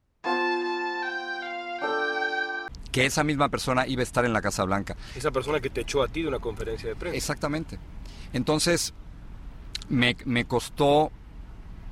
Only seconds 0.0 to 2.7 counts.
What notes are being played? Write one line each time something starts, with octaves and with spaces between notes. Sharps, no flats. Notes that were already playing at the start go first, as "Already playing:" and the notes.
B3 F4 C5 A5
A5
G5
F5
D4 A4 D5 G5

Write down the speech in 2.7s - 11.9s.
que esa misma persona iba a estar en la Casa Blanca. Esa persona que te echó a ti de una conferencia de prensa. Exactamente. Entonces, me, me costó